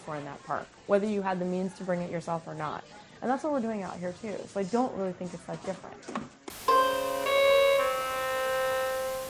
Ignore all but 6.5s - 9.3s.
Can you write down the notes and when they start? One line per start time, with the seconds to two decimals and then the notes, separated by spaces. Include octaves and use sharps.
6.68 C#3 C5
7.26 C#5
7.79 C4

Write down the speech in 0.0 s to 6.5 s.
for in that park, whether you had the means to bring it yourself or not. And that's what we're doing out here too. So I don't really think it's that different.